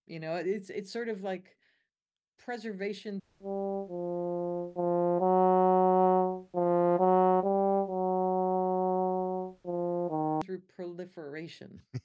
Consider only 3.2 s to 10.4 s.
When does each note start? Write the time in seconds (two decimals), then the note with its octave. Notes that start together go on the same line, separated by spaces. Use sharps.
3.43 G3
3.88 F3
4.77 F3
5.20 F#3
6.55 F3
6.99 F#3
7.43 G3
7.88 F#3
9.66 F3
10.10 D#3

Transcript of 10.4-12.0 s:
through proliferation